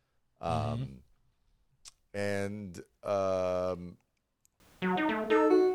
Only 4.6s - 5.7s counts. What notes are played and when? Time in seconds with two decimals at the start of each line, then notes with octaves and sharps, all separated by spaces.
4.82 F#3
4.97 D#4
5.09 A3
5.30 D#4 A4
5.50 F#4